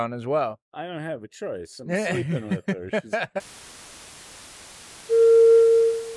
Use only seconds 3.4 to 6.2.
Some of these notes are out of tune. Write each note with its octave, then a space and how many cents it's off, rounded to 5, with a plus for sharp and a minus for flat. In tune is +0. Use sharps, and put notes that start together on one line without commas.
A#4 -35